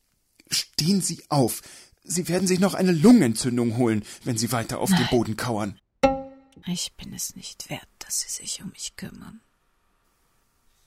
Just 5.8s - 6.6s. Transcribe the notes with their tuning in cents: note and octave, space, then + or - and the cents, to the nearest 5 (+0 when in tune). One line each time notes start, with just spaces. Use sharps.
C4 +40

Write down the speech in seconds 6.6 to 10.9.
Ich bin es nicht wert, dass Sie sich um mich kümmern.